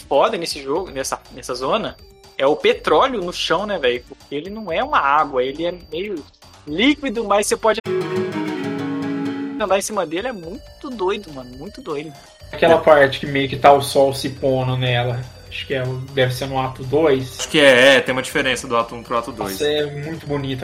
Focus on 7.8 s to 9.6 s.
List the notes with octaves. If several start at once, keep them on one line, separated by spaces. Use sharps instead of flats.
E3 G#3 F#4
D#3 F#3 E4
F#4
E3 G#3
E3 G#3 D#4
F#3 A3 D#4
C#4
E3 G#3
D#3 F#3
E3 G#3
F#3 A3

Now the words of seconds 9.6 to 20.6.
andar em cima dele. É muito doido, mano. Muito doido. Aquela parte que meio que tá o sol se pondo nela. Acho que é, deve ser no ato 2. Acho que é, é, tem uma diferença do ato 1 pro ato 2. Nossa, é muito bonita